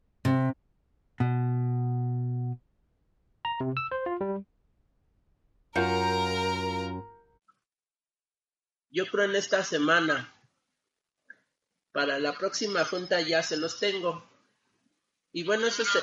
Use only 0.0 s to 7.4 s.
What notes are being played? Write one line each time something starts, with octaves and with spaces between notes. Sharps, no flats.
C3
B2
A#5
C3
E6
C5
F4
G3
F#2 F4 A#4 A#5 G6 C#7